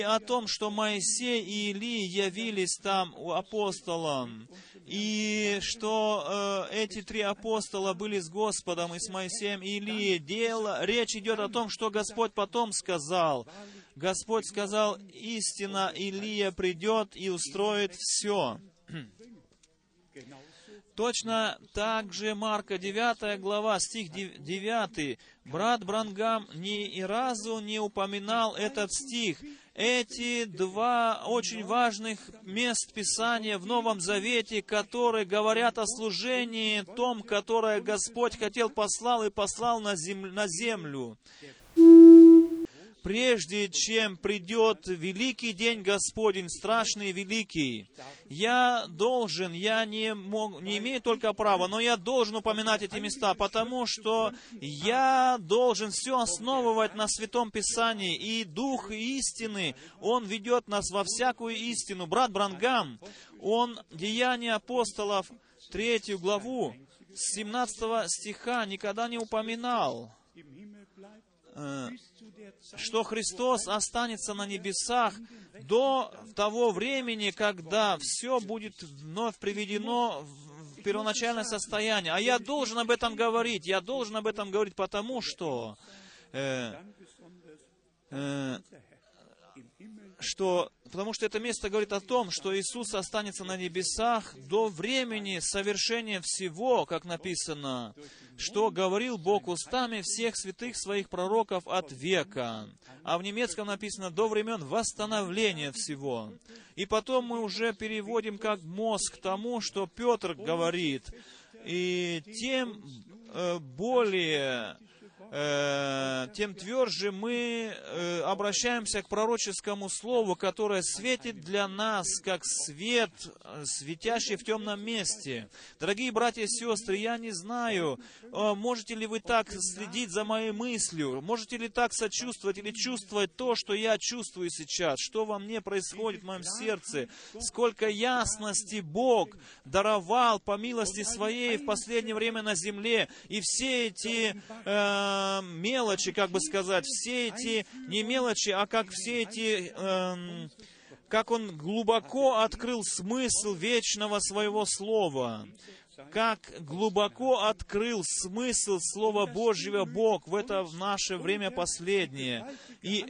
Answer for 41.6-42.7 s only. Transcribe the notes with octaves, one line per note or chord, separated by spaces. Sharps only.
E4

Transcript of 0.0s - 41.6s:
о том, что Моисей и Илий явились там у апостолам, и что э, эти три апостола были с Господом и с Моисеем и Илией. Дело, речь идет о том, что Господь потом сказал. Господь сказал, истина Илия придет и устроит все. Точно так же Марка 9 глава, стих 9. Брат Брангам ни разу не упоминал этот стих. Эти два очень важных мест Писания в Новом Завете, которые говорят о служении том, которое Господь хотел послал и послал на землю